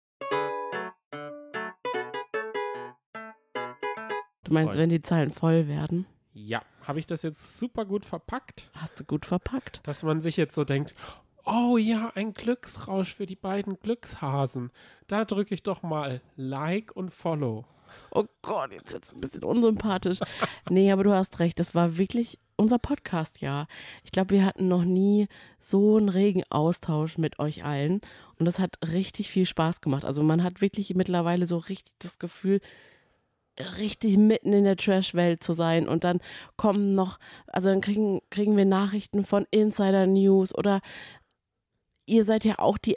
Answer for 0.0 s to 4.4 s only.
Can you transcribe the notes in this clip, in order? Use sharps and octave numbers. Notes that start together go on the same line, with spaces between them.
C#5
D3 G#4 B4
F#3 A3
D3
F#3 A3
B4
B2 F#4 A4
G#4 B4
A3 A4 C#5
G#4 B4
B2
A3
B2 G#4 B4
G#4 B4
A3
G#4 B4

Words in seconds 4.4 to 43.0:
Du meinst, freuen. wenn die Zahlen voll werden? Ja, habe ich das jetzt super gut verpackt, Hast du gut verpackt. dass man sich jetzt so denkt, oh ja, ein Glücksrausch für die beiden Glückshasen. Da drücke ich doch mal Like und Follow. Oh Gott, jetzt wird es ein bisschen unsympathisch. nee, aber du hast recht, das war wirklich unser Podcast, ja. Ich glaube, wir hatten noch nie so einen regen Austausch mit euch allen und das hat richtig viel Spaß gemacht. Also man hat wirklich mittlerweile so richtig das Gefühl, richtig mitten in der Trash-Welt zu sein und dann kommen noch, also dann kriegen, kriegen wir Nachrichten von Insider News oder ihr seid ja auch die